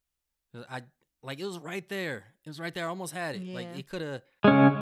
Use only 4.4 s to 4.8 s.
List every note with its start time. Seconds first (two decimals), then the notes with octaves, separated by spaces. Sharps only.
4.44 G#3
4.48 C#4
4.51 C#3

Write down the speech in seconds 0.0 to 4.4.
I like it was right there. It was right there. I almost had it. Yeah. Like it could have